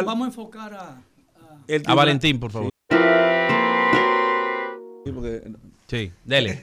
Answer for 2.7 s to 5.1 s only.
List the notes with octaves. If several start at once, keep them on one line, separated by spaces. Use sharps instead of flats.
F3 C4 E4 G4 A#4 B4
A#3 A4 C6
F#4 A#4 C#5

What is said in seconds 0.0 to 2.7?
Vamos, vamos a enfocar a... a- el A Valentín, por favor.